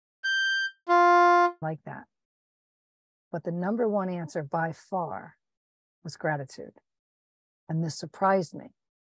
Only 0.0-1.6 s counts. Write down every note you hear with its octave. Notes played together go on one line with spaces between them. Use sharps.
G6
F4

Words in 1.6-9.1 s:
like that. But the number one answer by far was gratitude. And this surprised me